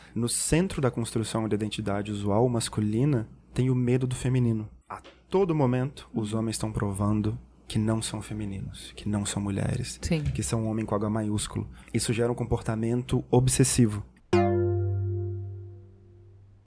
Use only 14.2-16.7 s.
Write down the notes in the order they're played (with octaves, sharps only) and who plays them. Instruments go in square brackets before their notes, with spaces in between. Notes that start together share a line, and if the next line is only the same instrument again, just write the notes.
[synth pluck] G2 F4